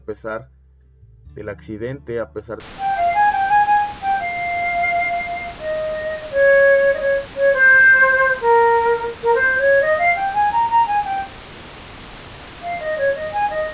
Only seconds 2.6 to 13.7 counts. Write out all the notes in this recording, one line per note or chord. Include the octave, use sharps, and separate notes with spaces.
G5
F5
G#5
G5
G#5
G#5
G5
F5
D#5
C#5
D#5
C#5
C#5
C5
A#4
A#4
C5
C#5
D#5
F5
G5
G#5
A#5
A#5
G#5
G5
F5
D#5
C#5
D#5
G#5
D#5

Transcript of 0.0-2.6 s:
pesar del accidente, a pesar